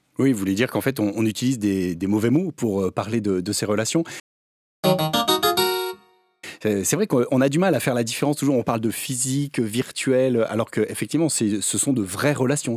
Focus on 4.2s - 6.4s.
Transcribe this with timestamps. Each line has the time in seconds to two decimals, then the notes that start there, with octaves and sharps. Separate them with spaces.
4.84 D#3 F#3
4.99 D#3
5.14 A#3 D4
5.28 D#4 F#4
5.43 F4 G#4
5.57 F#4 A#4